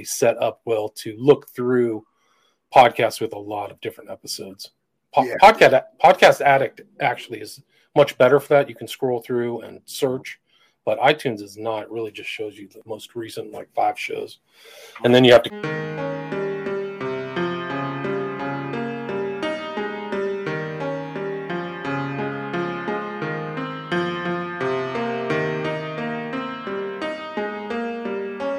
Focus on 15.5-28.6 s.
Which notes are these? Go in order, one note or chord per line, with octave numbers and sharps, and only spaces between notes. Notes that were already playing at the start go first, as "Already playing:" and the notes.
Already playing: G#3
D#3
C#4
G3
G3
C3
F3
C#3
G3
C#3
A#3
G3
D#4
G#3
G3
D#3
C#4
G3
F3
C#3
G#3
F3
G#3
D#3
C4
F3
F3
C3
A#3
D#3
D#4
A#3
C4
G3
D#4
G#3
A#3
G3
C#4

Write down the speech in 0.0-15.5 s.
set up well to look through podcasts with a lot of different episodes. Po- yeah. Podcast Podcast Addict actually is much better for that. You can scroll through and search but iTunes is not. It really just shows you the most recent like five shows, and then you have to